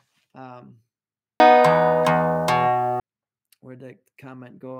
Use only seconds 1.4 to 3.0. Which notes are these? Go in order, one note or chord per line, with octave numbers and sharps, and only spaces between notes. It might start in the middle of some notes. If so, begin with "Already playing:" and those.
Already playing: B3 D#4
E2
E2
B2